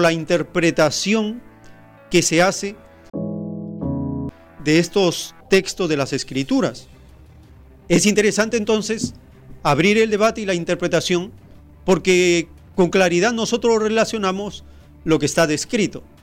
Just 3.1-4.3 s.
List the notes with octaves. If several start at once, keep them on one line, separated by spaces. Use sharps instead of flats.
G#2 E3 G#3 C#5
E2 C#3 G#3 D#4 C#5